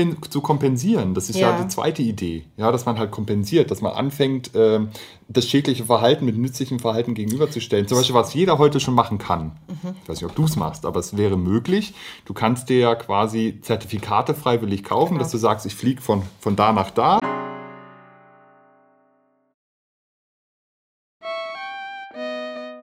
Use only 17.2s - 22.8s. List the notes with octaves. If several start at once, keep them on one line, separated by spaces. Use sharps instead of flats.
C3 F#3 D4 G#4 C6
E5 C#6
G5
B3 D#5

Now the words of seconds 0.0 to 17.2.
zu kompensieren. Das ist ja. Ja. die zweite Idee. Ja, dass man halt kompensiert, dass man anfängt, ähm, das schädliche Verhalten mit nützlichem Verhalten gegenüberzustellen. Zum Beispiel, was jeder heute schon machen kann. Mhm. Ich weiß nicht, ob du es machst, aber es wäre möglich. Du kannst dir ja quasi Zertifikate freiwillig kaufen, Genau. dass du sagst, ich fliege von, von da nach da.